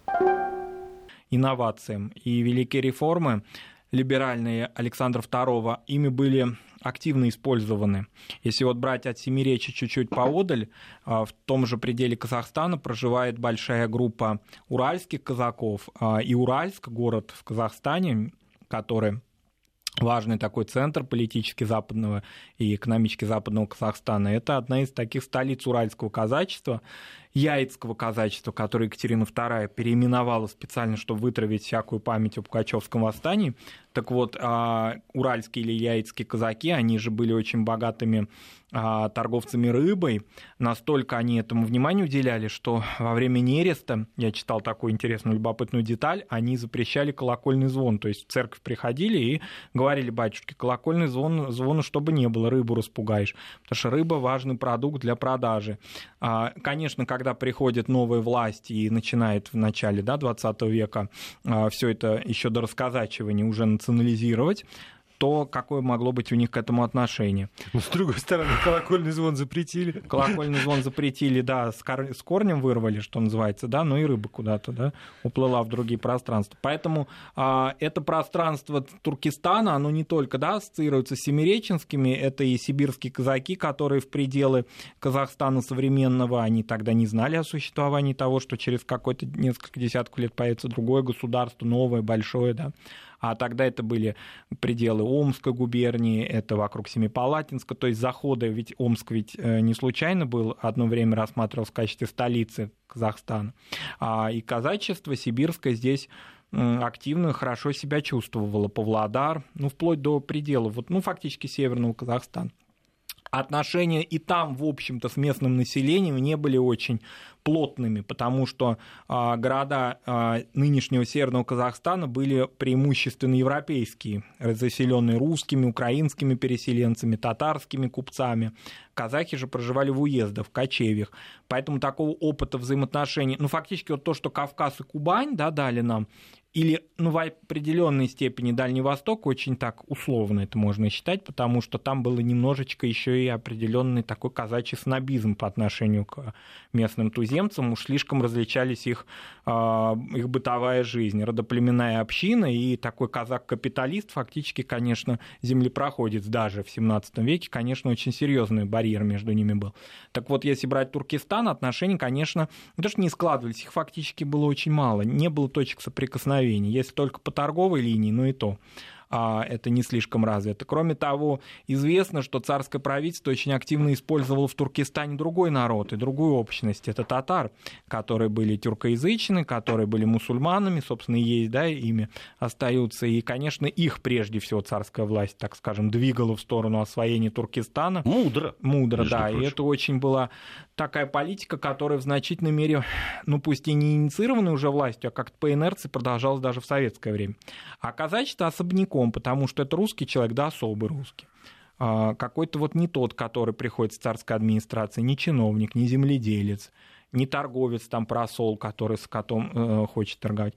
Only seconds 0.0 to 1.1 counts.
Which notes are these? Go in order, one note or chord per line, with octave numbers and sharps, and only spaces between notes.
G5
F5
F#4
G5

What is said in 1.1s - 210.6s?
инновациям, и великие реформы либеральные Александра II, ими были активно использованы. Если вот брать от Семиречи чуть-чуть поодаль, а, в том же пределе Казахстана проживает большая группа уральских казаков, а, и Уральск, город в Казахстане, который важный такой центр политически западного и экономически западного Казахстана. Это одна из таких столиц уральского казачества, яицкого казачества, которое Екатерина II переименовала специально, чтобы вытравить всякую память о Пугачевском восстании. Так вот, а, уральские или яицкие казаки, они же были очень богатыми а, торговцами рыбой. Настолько они этому внимание уделяли, что во время нереста, я читал такую интересную любопытную деталь, они запрещали колокольный звон. То есть в церковь приходили и говорили батюшке, колокольный звон, звона чтобы не было, рыбу распугаешь. Потому что рыба важный продукт для продажи. А, конечно, когда приходит новая власть и начинает в начале да, 20 века все это еще до рассказачивания уже национализировать, то какое могло быть у них к этому отношение. Но, с другой стороны, колокольный звон запретили. Колокольный звон запретили, да, с, кор... с корнем вырвали, что называется, да, но и рыба куда-то, да, уплыла в другие пространства. Поэтому а, это пространство Туркестана, оно не только, да, ассоциируется с семиреченскими, это и сибирские казаки, которые в пределы Казахстана современного, они тогда не знали о существовании того, что через какой-то несколько десятков лет появится другое государство, новое, большое, да, а тогда это были пределы Омской губернии, это вокруг Семипалатинска, то есть заходы, ведь Омск ведь э, не случайно был, одно время рассматривался в качестве столицы Казахстана, а и казачество сибирское здесь активно, хорошо себя чувствовало, Павлодар, ну, вплоть до пределов, вот, ну, фактически северного Казахстана. Отношения и там, в общем-то, с местным населением не были очень плотными, потому что а, города а, нынешнего Северного Казахстана были преимущественно европейские, заселенные русскими, украинскими переселенцами, татарскими купцами. Казахи же проживали в уездах, в кочевьях. Поэтому такого опыта взаимоотношений, ну, фактически вот то, что Кавказ и Кубань да, дали нам, или ну, в определенной степени Дальний Восток очень так условно это можно считать, потому что там было немножечко еще и определенный такой казачий снобизм по отношению к местным туземцам, уж слишком различались их, а, их бытовая жизнь, родоплеменная община и такой казак-капиталист фактически, конечно, землепроходец даже в 17 веке, конечно, очень серьезный барьер между ними был. Так вот, если брать Туркестан, отношения, конечно, что не складывались, их фактически было очень мало, не было точек соприкосновения. Если только по торговой линии, ну и то это не слишком развито. Кроме того, известно, что царское правительство очень активно использовало в Туркестане другой народ и другую общность. Это татар, которые были тюркоязычны, которые были мусульманами, собственно, и есть, да, ими остаются. И, конечно, их прежде всего царская власть, так скажем, двигала в сторону освоения Туркестана. Мудро. Мудро, да. Прочим. И это очень была такая политика, которая в значительной мере, ну пусть и не инициированная уже властью, а как-то по инерции продолжалась даже в советское время. А казачество особняком, потому что это русский человек, да, особый русский а, какой-то вот не тот, который приходит с царской администрации, не чиновник, не земледелец, не торговец, там просол, который с котом э, хочет торговать.